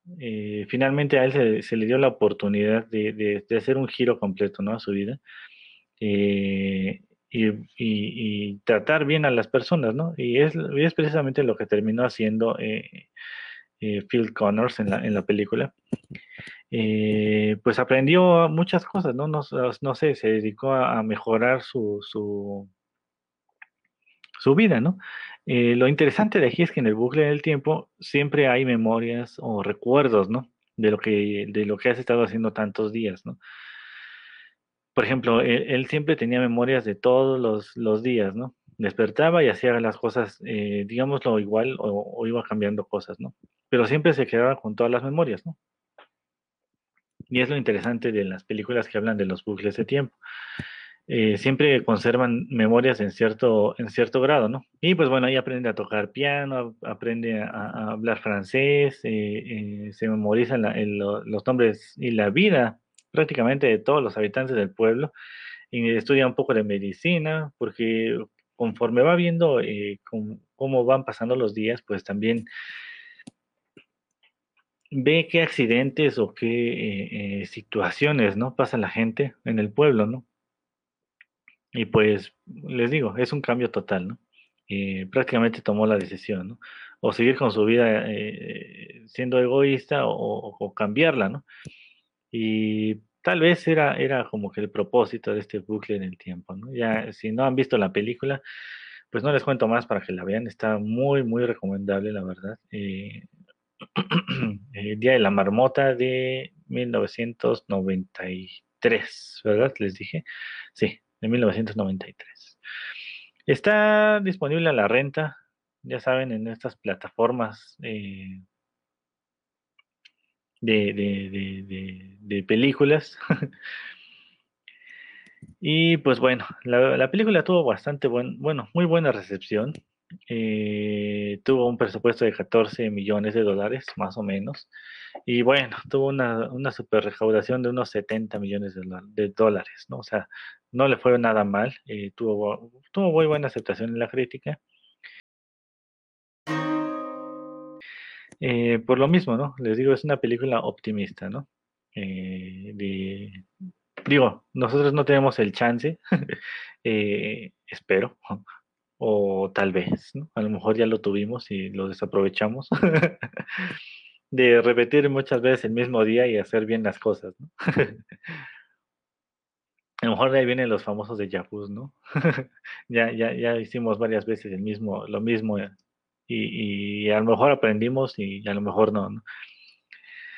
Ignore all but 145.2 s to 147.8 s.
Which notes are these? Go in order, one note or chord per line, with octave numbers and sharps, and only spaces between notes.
D#3 C4 D#4 C5 C#5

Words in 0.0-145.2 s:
Eh, finalmente a él se, le dio la oportunidad de, hacer un giro completo ¿no? a su vida eh, y, tratar bien a las personas, ¿no? Y es, precisamente lo que terminó haciendo eh, Phil Connors en la, en la película. pues aprendió muchas cosas, ¿no? No, sé, se dedicó a, mejorar su, su, su vida, ¿no? Eh, lo interesante de aquí es que en el bucle del tiempo siempre hay memorias o recuerdos, ¿no? De lo que, de lo que has estado haciendo tantos días, ¿no? Por ejemplo, él, siempre tenía memorias de todos los, días, ¿no? Despertaba y hacía las cosas, eh, digámoslo igual, o, o, iba cambiando cosas, ¿no? Pero siempre se quedaba con todas las memorias, ¿no? Y es lo interesante de las películas que hablan de los bucles de tiempo. Eh, siempre conservan memorias en cierto, en cierto grado, ¿no? Y pues bueno, ahí aprende a tocar piano, aprende a, hablar francés, eh, eh, se memorizan los nombres y la vida prácticamente de todos los habitantes del pueblo, y estudia un poco de medicina, porque conforme va viendo cómo van pasando los días, pues también ve qué accidentes o qué situaciones, ¿no? Pasa la gente en el pueblo, ¿no? Y pues, les digo, es un cambio total, ¿no? prácticamente tomó la decisión, ¿no? O seguir con su vida eh, siendo egoísta o, cambiarla, ¿no? Y tal vez era, era como que el propósito de este bucle en el tiempo, ¿no? Ya, si no han visto la película, pues no les cuento más para que la vean, está muy, muy recomendable, la verdad. Eh, el Día de la Marmota de 1993, ¿verdad? Les dije. Sí, de 1993. Está disponible a la renta, ya saben, en estas plataformas eh, de, películas. y pues bueno, la, película tuvo bastante buen, bueno, muy buena recepción. Eh, tuvo un presupuesto de 14 millones de dólares, más o menos. Y bueno, tuvo una, una super recaudación de unos 70 millones de, dólares, ¿no? O sea, no le fue nada mal, eh, tuvo, tuvo muy buena aceptación en la crítica.